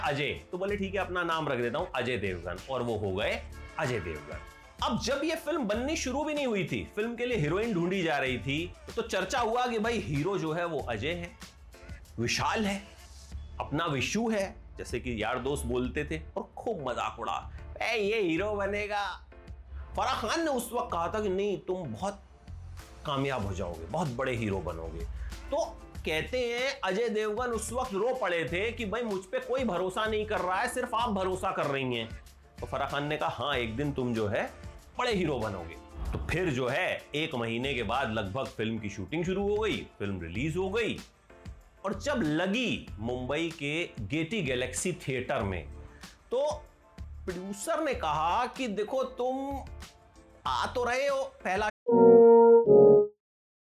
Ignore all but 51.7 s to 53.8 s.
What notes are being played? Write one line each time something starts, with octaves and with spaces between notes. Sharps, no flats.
B2 F#3 A#3 B3 A#4
D2 C#3 F#3 G#3 A#3 G#4